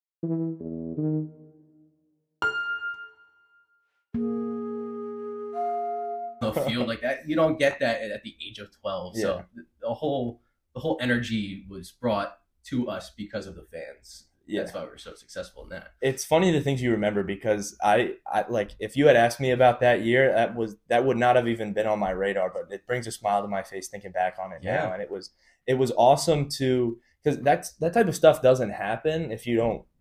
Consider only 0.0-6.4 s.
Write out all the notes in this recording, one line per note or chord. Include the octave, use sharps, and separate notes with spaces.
E3
E2
D#3
F6
A#3 G#4
F5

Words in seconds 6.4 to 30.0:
the field like that. You don't get that at the age of twelve. Yeah. So the whole the whole energy was brought to us because of the fans. Yeah. That's why we're so successful in that. It's funny the things you remember because I, I like if you had asked me about that year, that was that would not have even been on my radar. But it brings a smile to my face thinking back on it now, Yeah. and it was it was awesome to because that's that type of stuff doesn't happen if you don't